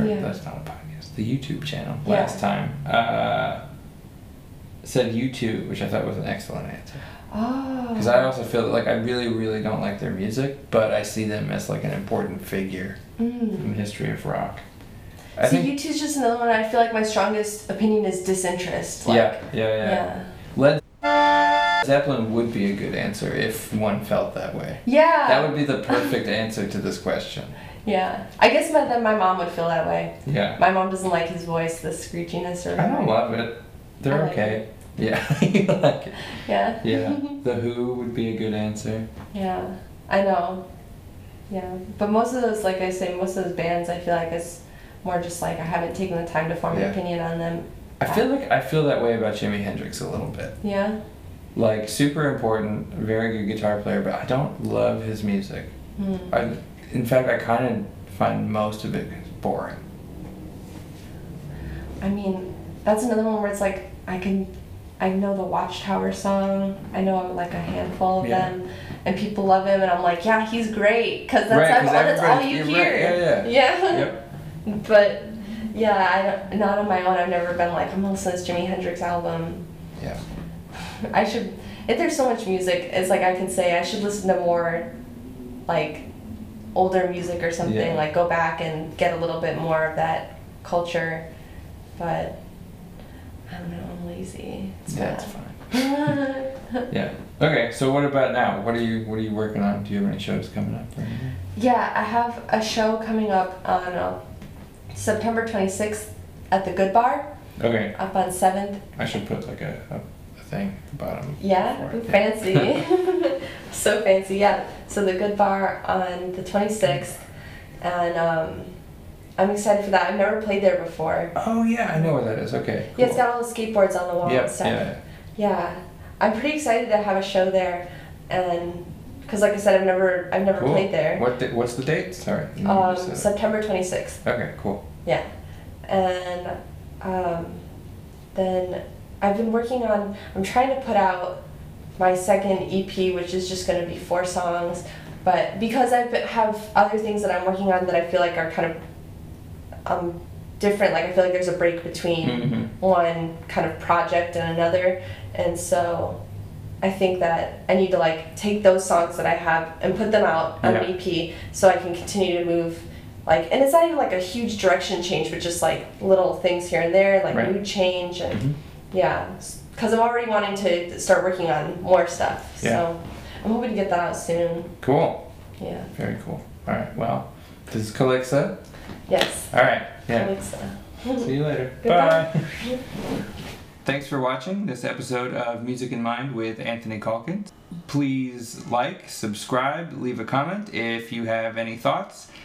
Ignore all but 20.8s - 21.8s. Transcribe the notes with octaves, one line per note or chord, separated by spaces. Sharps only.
D4 F5 A5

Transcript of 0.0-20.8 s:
Yeah. that's not a podcast, the YouTube channel Yeah. last time, uh, said U2, which I thought was an excellent answer. Oh. Because I also feel that, like I really, really don't like their music, but I see them as like an important figure Mm. in the history of rock. I See, think. U2 is just another one. I feel like my strongest opinion is disinterest. Like, yeah, yeah, yeah, Yeah. Led